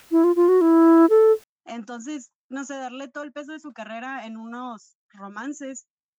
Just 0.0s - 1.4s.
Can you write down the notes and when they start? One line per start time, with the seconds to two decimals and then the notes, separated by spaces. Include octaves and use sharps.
0.12 E4
0.24 F4
0.36 F4
0.48 F#4
0.61 E4
1.10 A4